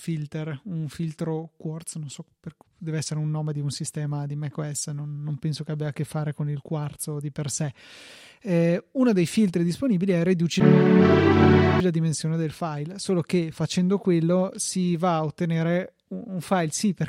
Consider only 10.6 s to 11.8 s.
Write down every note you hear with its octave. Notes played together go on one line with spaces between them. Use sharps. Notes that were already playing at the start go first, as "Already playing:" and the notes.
Already playing: D3 F#3 A3
F#2 D3 A3 E4 G4
F#4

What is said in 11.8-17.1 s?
la dimensione del file, solo che facendo quello si va a ottenere un file, sì, per